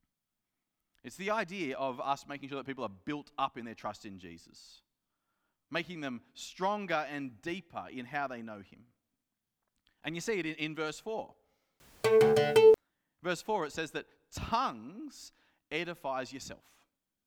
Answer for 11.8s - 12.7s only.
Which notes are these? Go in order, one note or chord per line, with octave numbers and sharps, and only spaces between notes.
A3
D2
D3
A4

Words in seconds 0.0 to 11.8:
It's the idea of us making sure that people are built up in their trust in Jesus, making them stronger and deeper in how they know Him. And you see it in, in verse 4.